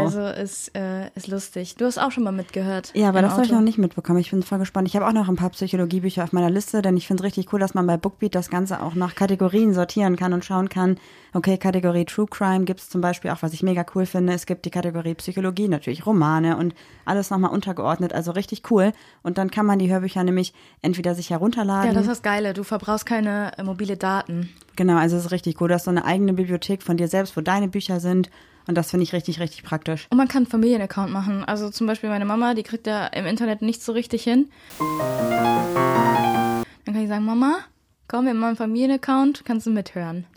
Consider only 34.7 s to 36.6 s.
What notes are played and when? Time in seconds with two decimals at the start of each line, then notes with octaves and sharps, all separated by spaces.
34.80 D#3 C6
34.99 C3 D#5
35.18 A#2 D#5
35.31 F5
35.37 A#2
35.44 G#5
35.57 F3
35.76 C3 C#6
35.95 A#2 A#5
36.06 A#5
36.15 A#2 G#5
36.24 G5
36.34 A#2 G5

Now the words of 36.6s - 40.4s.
Dann kann ich sagen, Mama, komm, wir einen Familienaccount, kannst du mithören.